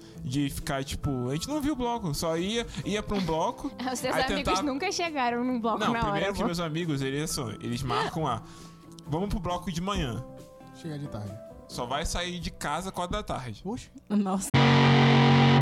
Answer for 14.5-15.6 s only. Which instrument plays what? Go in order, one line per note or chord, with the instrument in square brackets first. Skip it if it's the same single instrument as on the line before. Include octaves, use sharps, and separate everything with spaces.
[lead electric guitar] C#3 A#3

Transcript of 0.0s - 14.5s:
De ficar, tipo, a gente não viu o bloco, só ia, ia pra um bloco. Os seus amigos tentava- nunca chegaram num bloco Não, na primeiro hora. que meus amigos, eles são, eles marcam a. Vamos pro bloco de manhã. Chega de tarde. Só vai sair de casa 4 da tarde. Poxa, Nossa.